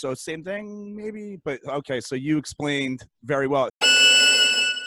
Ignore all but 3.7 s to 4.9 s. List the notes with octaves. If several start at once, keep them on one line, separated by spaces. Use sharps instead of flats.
F#6 E7